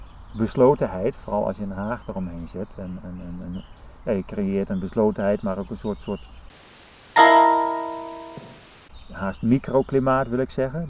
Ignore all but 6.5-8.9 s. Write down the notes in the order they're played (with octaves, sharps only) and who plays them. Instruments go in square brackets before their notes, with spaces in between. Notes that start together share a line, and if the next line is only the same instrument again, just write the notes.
[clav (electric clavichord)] E4 A#4 D#5 F5 A5 A#5